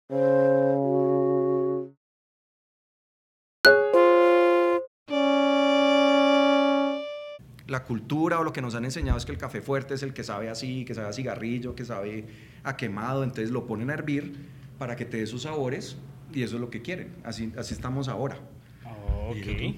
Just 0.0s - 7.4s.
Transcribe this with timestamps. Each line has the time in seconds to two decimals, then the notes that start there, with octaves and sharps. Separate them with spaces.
0.11 C#3 C5
0.82 F#4
3.65 G#4 C#5 F#6
3.94 F4 C5
5.11 C#4 D5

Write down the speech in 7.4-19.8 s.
la cultura o lo que nos han enseñado es que el café fuerte es el que sabe así, que sabe a cigarrillo, que sabe a quemado, entonces lo ponen a hervir para que te dé sus sabores y eso es lo que quieren. Así, así estamos ahora. Ok.